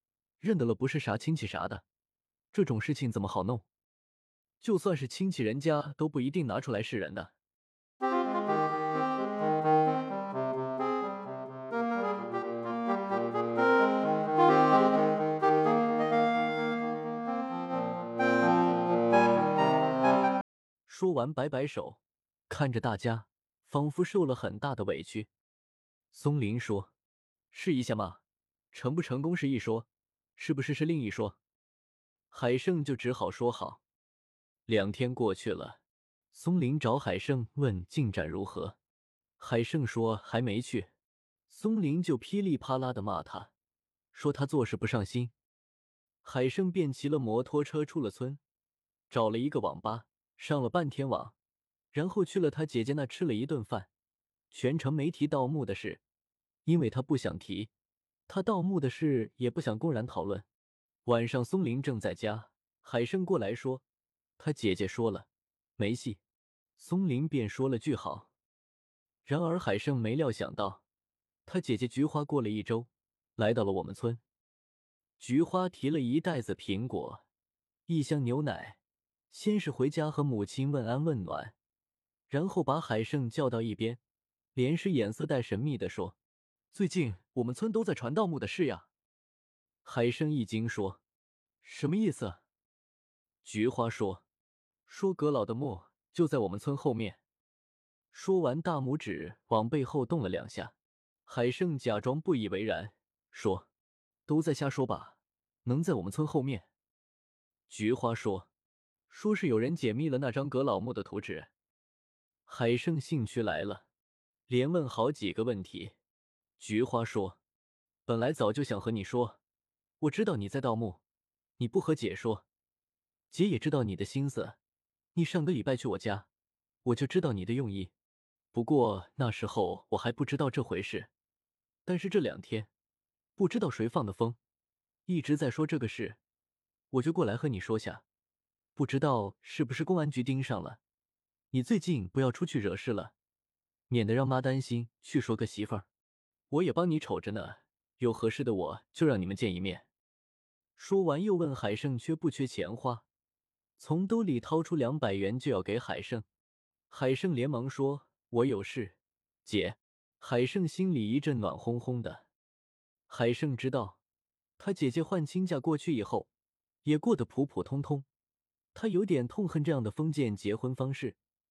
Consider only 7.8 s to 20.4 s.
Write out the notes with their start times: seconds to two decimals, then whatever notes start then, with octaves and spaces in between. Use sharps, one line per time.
8.01 C4 G4
8.11 F4
8.25 G#3
8.34 F4
8.48 D#3 G4
8.70 D#3
8.94 C4
9.18 G#3
9.40 D#3
9.63 D#3
9.86 C4
10.09 G3
10.33 C3
10.55 C3
10.79 C4 G#4
11.02 G3
11.25 C3
11.48 C3
11.71 A#3 A#4
11.90 G3 A#4
12.02 G#4
12.18 A#2
12.33 G4
12.41 A#2
12.64 A#3 F4
12.87 G3 G4
13.10 A#2 G4
13.33 A#2 G#4
13.57 C4 A#4
13.79 G#3
14.03 D#3
14.26 D#3
14.38 F4
14.48 C4 G4
14.72 G#3
14.95 D#3
15.18 D#3
15.41 D#3 G4
15.65 A#3 G#4
15.88 D#3
15.99 D#5
16.11 A#3 F5
16.34 D#3
16.57 A#3
16.81 D#3
17.04 A#3
17.27 C4
17.49 F3
17.72 A#2
17.96 A#2
18.19 C4 G5
18.42 F3
18.66 A#2
18.89 A#2
19.12 G3 G#5
19.35 D#3
19.58 C3 A#5
19.81 C4
20.04 G3 G#5
20.23 G5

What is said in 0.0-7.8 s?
认得了不是啥亲戚啥的。”这种事情怎么好弄？就算是亲戚，人家都不一定拿出来示人的。